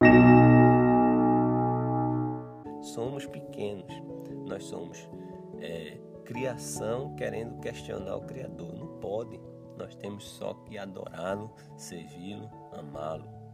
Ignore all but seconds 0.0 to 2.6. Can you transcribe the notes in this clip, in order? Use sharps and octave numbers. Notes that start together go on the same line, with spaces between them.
B1 A#6 E7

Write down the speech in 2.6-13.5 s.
Somos pequenos, nós somos é, criação querendo questionar o Criador. Não pode. Nós temos só que adorá-lo, servi-lo, amá-lo.